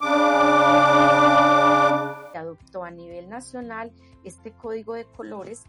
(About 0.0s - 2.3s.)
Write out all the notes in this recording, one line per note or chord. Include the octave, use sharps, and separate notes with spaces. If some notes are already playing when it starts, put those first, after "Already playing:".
C#3 D4 D6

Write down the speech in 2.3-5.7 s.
adoptó a nivel nacional este código de colores